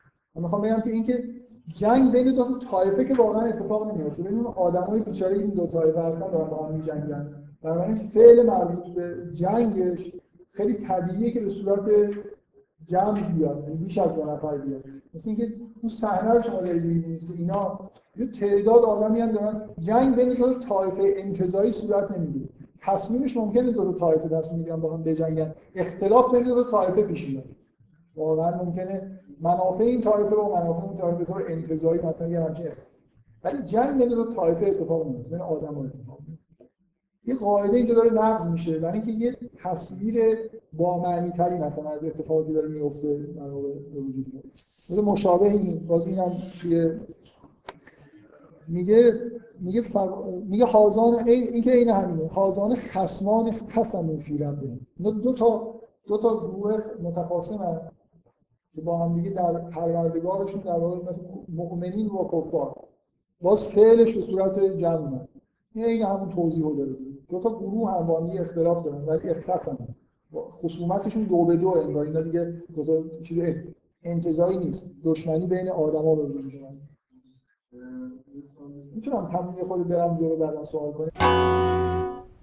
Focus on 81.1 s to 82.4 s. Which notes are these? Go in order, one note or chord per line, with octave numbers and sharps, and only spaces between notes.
F2 C#3 F#3 B3 F#4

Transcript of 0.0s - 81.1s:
من می‌خوام بگم که اینکه جنگ بین دو تا طایفه که واقعا اتفاق نمیفته بین اون آدمای بیچاره این دو طایفه هستن دارن با هم میجنگن. بنابراین فعل مربوط به جنگش خیلی طبیعیه که به صورت جمع بیاد یعنی بیش از دو نفر بیاد. مثل اینکه اون صحنه رو شما دارید می‌بینید که اینا یه تعداد آدمی هم دارن. جنگ بین دو طایفه انتزاعی صورت نمی‌گیره. تصمیمش ممکنه دو طایفه دست می‌گیرن با هم بجنگن. اختلاف بین دو طایفه پیش میاد. واقعا ممکنه منافع این طایفه و منافع اون طایفه به طور انتزاعی مثلا یه همچین ولی جنگ بین دو طایفه اتفاق نمیفته بین آدم‌ها اتفاق میفته یه قاعده اینجا داره نقض میشه برای اینکه یه تصویر با معنی تری مثلا از اتفاقی داره میفته در واقع به وجود میاد. مثل مشابه این باز اینم توی میگه میگه فق... میگه حازان ای... این که عین همینه حازان خصمان اختصموا فی ربهم اینا دو تا دو تا گروه متخاصم که با هم دیگه در پروردگارشون در واقع مؤمنین و کفار. باز فعلش به صورت جمع این این همون توضیح رو داره. دو تا گروه هم با هم دیگه اختلاف دارن. ولی اختصم خصومتشون دو به دو انگار اینا دیگه چیز انتزاعی نیست. دشمنی بین آدما به وجود اومد. می‌تونم تموم یه خورده برم جلو بعدا سوال کنم.